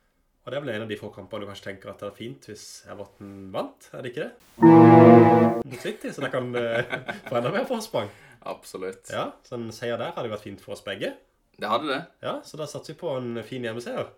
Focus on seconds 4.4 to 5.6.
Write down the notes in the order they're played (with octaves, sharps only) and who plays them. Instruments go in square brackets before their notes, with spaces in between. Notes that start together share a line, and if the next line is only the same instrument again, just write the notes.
[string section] A#2 [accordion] E3 [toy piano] E4